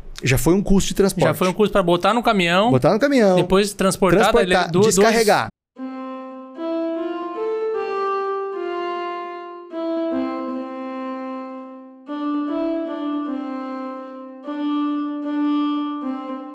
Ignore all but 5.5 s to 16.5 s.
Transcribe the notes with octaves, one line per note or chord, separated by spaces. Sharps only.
C4
E4
F4
A4
G4
F4
E4
C4
C4
D4
E4
D4
C4
D4
D4
C4